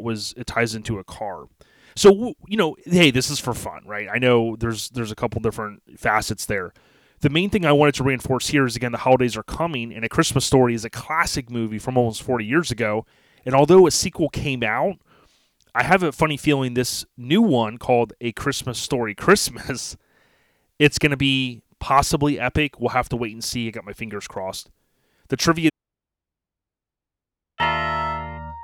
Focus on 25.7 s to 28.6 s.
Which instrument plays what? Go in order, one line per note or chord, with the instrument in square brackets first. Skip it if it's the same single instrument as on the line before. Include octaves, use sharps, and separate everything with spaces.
[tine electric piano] D#2 D5 F6 [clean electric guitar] F4 A4 [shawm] E5 [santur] A#5